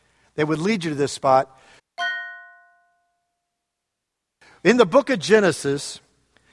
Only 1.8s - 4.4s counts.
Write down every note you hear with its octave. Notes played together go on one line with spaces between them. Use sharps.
F5 C6 F#6 A#6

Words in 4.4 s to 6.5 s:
In the book of Genesis,